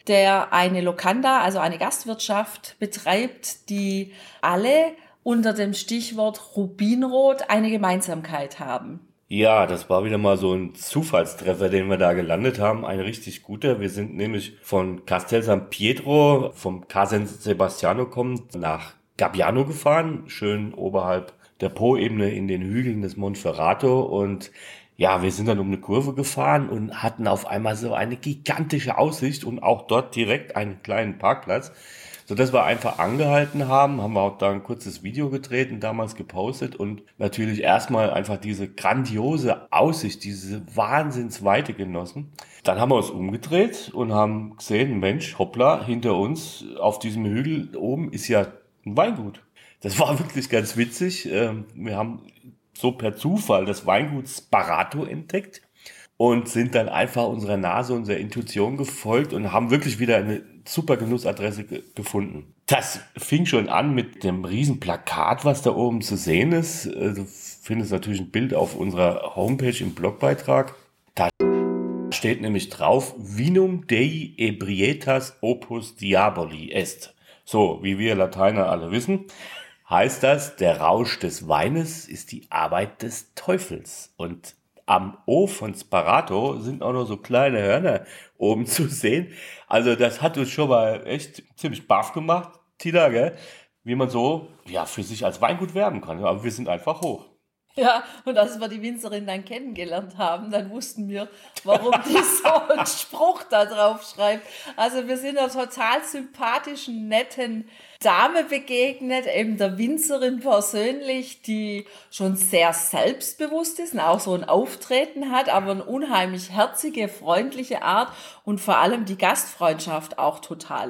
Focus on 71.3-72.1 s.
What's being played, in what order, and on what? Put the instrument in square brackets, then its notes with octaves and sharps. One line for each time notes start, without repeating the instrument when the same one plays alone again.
[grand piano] F#3 B3 E4 [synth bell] G4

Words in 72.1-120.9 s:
steht nämlich drauf, Vinum Dei Ebrietas Opus Diaboli est. So, wie wir Lateiner alle wissen, heißt das, der Rausch des Weines ist die Arbeit des Teufels. Und am O von Sparato sind auch noch so kleine Hörner oben zu sehen. Also das hat uns schon mal echt ziemlich baff gemacht, Tina, gell? Wie man so, ja, für sich als Weingut werben kann. Aber wir sind einfach hoch. Ja, und als wir die Winzerin dann kennengelernt haben, dann wussten wir, warum die so einen Spruch da drauf schreibt. Also wir sind einer total sympathischen, netten Dame begegnet, eben der Winzerin persönlich, die schon sehr selbstbewusst ist und auch so ein Auftreten hat, aber eine unheimlich herzige, freundliche Art und vor allem die Gastfreundschaft auch total